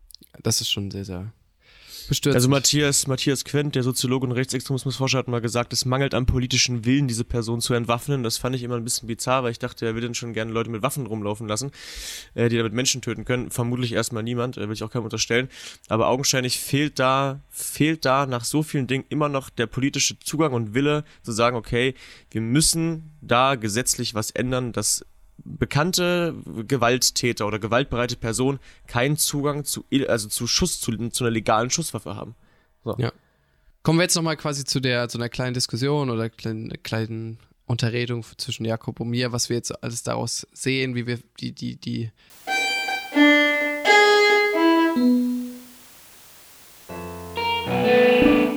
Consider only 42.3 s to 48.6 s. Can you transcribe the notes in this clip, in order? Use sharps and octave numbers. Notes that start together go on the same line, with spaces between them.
G5
D4
G#4
E4
B3
F2 E5
A#4
B1 B3 B4 D#5 F#5
A3 B3
C#4 D4 A4 D6